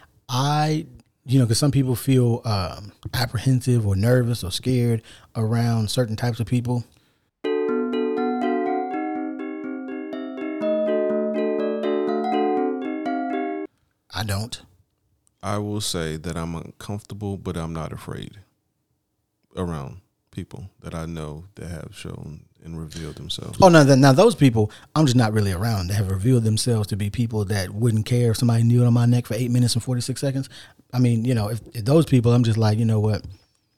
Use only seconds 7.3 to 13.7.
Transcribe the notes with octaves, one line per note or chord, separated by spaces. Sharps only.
D4 F#4 A4
B3
D4 F#4 A4
B3 F#5
D4 F#4 A4 F5
C4 F#5
D#4 G4
C4
D#4 G4
C4
D#4 G4
C4 E5
D#4 G4
A3 D#5
D4 F#4 A4
A3
D4 F#4 A4
A3 D5
D4 F#4 A4 E5
A3 F5
F#5
D4 F#4 A4
C4
D#4 G4
C4 F5
D#4 G4